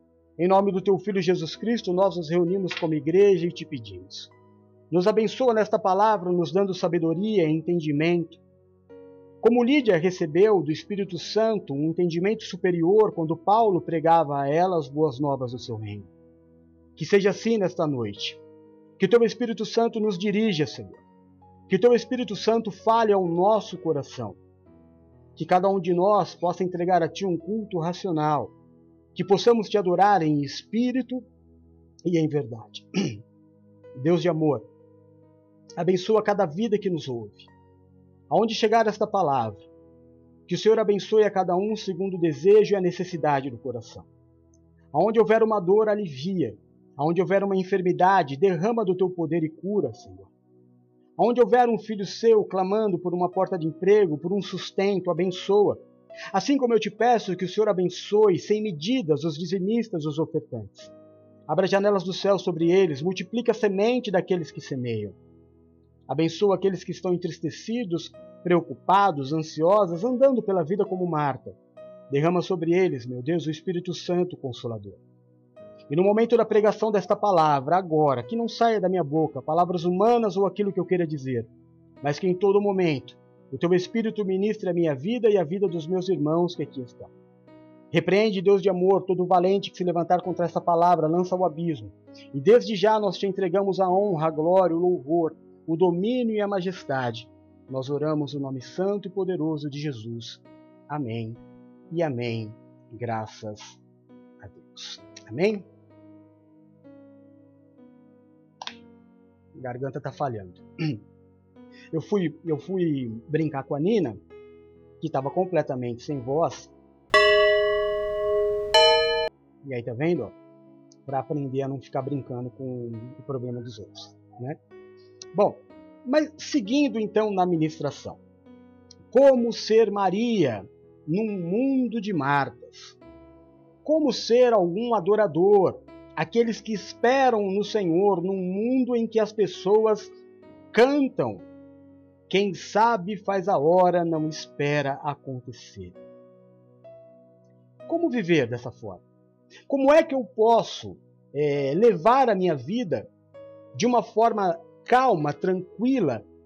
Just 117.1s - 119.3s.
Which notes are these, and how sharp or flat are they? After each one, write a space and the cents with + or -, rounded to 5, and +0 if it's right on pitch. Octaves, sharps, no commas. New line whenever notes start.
G#4 +0 D#5 +0 C#6 -20
A#4 -5 D#5 +40 A5 +0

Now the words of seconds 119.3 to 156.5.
e aí tá vendo, para aprender a não ficar brincando com o problema dos outros, né? Bom, mas seguindo então na ministração. Como ser Maria num mundo de Martas? Como ser algum adorador? Aqueles que esperam no Senhor num mundo em que as pessoas cantam quem sabe faz a hora, não espera acontecer. Como viver dessa forma? Como é que eu posso é, levar a minha vida de uma forma calma, tranquila,